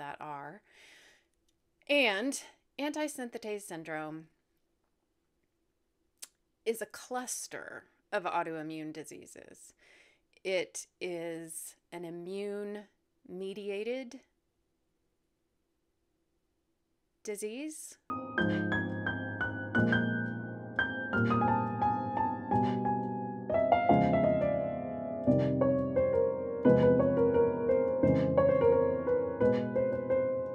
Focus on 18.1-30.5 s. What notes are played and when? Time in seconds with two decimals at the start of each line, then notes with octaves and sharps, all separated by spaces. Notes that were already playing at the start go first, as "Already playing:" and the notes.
Already playing: D#6
18.37 G#2 F3 G#3 G6
18.72 G#6
19.06 G6
19.41 F#6
19.75 A#2 F3 G#3 F#6
19.92 G6
20.79 G6
21.13 A#2 G3 F6
21.30 D#6
21.41 G#5
21.48 A5
21.82 G#5
22.17 A5
22.51 B2 G3 G#5
22.85 G#5
23.50 D#5
23.54 E5
23.72 F5
23.89 E2 C#3 F3 G#3 F5
24.13 E5
24.24 D#5
24.41 D5
25.27 F2 C3 D#3 G3 D5
25.61 C#5
25.96 C5
26.13 A#4
26.65 E2 C3 F3 G#3 B4
26.83 B4
26.99 C#5
27.17 A#4
27.34 A#4
27.69 C5
28.03 F2 C#3 E3 G#3 C5
28.38 C#5
28.49 C5
28.61 A#4
28.72 A#4
29.07 B4
29.40 B2 G#3 B4
29.76 C5
29.92 C5
30.10 C5